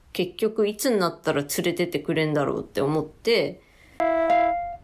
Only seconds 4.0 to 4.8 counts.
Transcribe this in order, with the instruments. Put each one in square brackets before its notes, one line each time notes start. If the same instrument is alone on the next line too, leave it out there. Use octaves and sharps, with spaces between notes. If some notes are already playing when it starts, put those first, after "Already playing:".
Already playing: [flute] E4 [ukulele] F5
[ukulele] F5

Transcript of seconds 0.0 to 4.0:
結局いつになったら連れてってくれんだろうって思って、